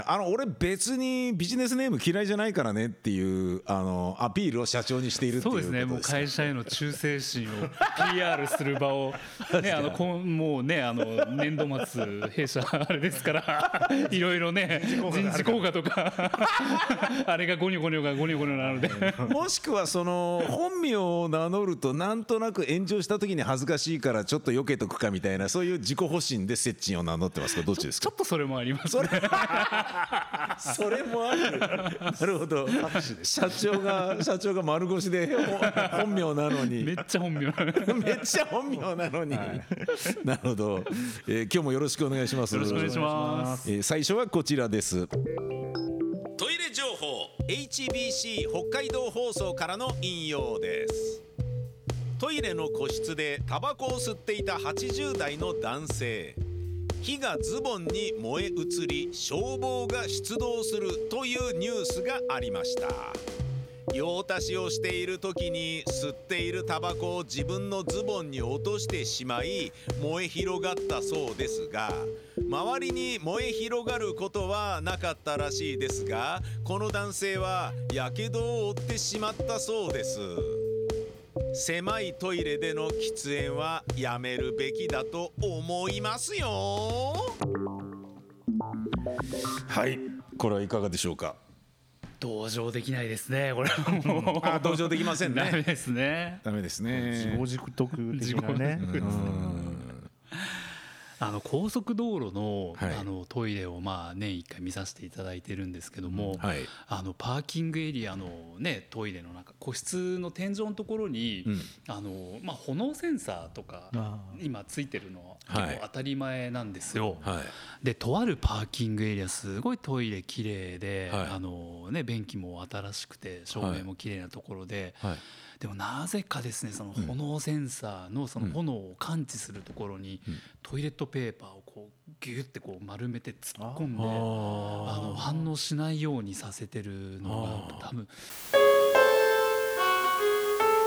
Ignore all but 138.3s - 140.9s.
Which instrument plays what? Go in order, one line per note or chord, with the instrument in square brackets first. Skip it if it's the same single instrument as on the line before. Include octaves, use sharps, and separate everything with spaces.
[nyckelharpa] G#4 [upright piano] C#5
[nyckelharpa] A4 [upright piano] C5
[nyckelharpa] F#4
G#4
[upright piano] A4